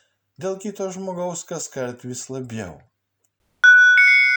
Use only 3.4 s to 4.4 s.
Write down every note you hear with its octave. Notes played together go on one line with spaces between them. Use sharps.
F#6
C#7
C7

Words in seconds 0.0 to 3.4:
dėl kito žmogaus kas kart vis labiau.